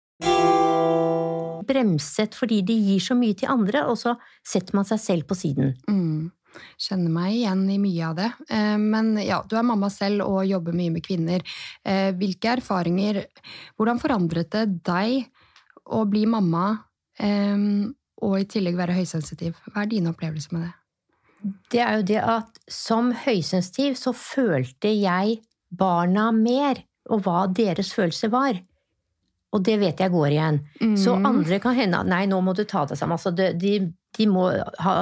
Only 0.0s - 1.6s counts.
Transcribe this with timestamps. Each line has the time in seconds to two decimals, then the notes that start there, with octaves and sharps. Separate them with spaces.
0.22 E3 E4 F4 G4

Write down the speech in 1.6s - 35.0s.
bremset fordi de gir så mye til andre, og så setter man seg selv på siden. Mm. Kjenner meg igjen i mye av det. Eh, Men ja, du er mamma selv og jobber mye med kvinner. Eh, Hvilke erfaringer Hvordan forandret det deg å bli mamma eh, og i tillegg være høysensitiv? Hva er dine opplevelser med det? Det er jo det at som høysensitiv så følte jeg barna mer, og hva deres følelser var. Og det vet jeg går igjen. Så Mm. andre kan hende at nei, nå må du ta deg sammen. Altså, de, de må ha